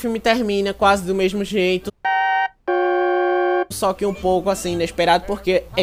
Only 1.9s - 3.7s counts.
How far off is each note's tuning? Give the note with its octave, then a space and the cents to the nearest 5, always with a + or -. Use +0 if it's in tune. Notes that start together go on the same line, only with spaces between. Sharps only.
G5 -35 A#5 +0
F4 +40 C#5 +0 G5 +0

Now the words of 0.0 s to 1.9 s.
filme termina quase do mesmo jeito,